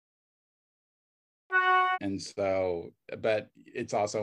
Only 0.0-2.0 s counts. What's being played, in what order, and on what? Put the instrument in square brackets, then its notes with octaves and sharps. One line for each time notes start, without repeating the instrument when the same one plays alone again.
[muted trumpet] F#4 [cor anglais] F#5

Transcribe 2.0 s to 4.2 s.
and so but it's also